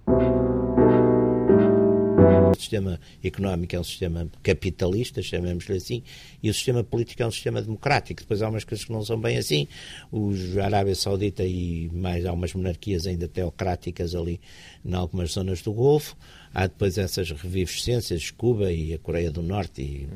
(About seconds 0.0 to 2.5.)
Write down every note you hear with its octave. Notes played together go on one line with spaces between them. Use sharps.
C2 B2 G3 C4
B2 G3 D#4 A4
A2 G3 D#4
F#2 E3 G3 B3 E4